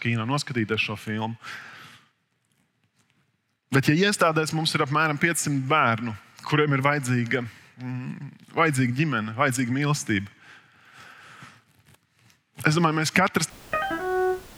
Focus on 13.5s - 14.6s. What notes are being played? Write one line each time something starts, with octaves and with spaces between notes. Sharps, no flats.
D#5
G5
E4
F#4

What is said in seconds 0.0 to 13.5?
kino, noskatīties šo filmu. Bet, ja iestādēs mums ir apmēram 500 bērnu, kuriem ir vajadzīga, mm, vajadzīga ģimene, vajadzīga mīlestība, es domāju, mēs katrs